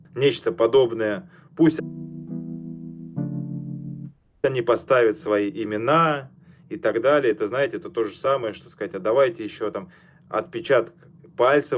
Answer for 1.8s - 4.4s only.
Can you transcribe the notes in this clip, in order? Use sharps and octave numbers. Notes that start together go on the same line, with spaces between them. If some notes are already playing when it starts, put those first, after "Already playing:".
Already playing: D#3 F#3 B3 E4
E3 G3 B3 E4
C#3 F3 A3 D4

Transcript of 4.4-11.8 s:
они поставят свои имена и так далее. Это, знаете, это то же самое, что сказать, а давайте еще там отпечаток пальца